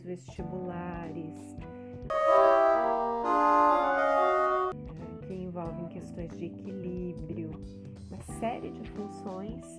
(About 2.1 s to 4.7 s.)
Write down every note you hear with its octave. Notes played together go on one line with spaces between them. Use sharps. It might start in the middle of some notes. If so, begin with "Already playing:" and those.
Already playing: C#5 D#5
E4 G4
A#3
D4 F4 G#4
C#4 F5
F#5
D#5 F5
F#4